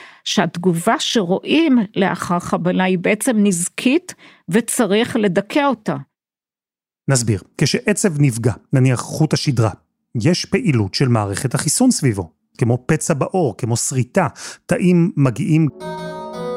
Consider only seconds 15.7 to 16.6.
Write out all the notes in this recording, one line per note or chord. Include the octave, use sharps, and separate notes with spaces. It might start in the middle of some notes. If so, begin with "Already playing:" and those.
Already playing: F#3 A3 C#4
D#4 F#4
C#4 D#4
A3
F#3 B3